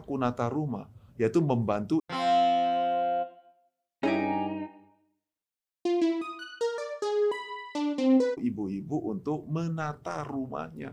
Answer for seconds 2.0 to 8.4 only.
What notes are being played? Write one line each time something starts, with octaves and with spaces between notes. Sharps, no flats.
F3 C4
G2 C#4 D#4 E4 G4 G#4 G#5 A#5
F4
E4
D#6
F#6
A#4
D5
G#4
B5
D4
C4
B4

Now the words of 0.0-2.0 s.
Kunata Rumah, yaitu membantu